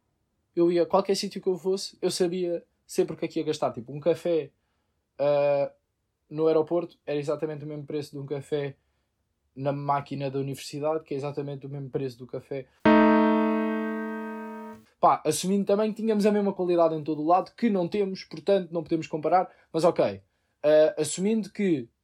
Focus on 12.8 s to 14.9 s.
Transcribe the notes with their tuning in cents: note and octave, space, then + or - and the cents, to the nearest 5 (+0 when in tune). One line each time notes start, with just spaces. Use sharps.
A3 +0 D#4 +0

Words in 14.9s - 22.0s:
Pá, assumindo também que tínhamos a mesma qualidade em todo o lado, que não temos, portanto não podemos comparar, mas ok. Uh, assumindo que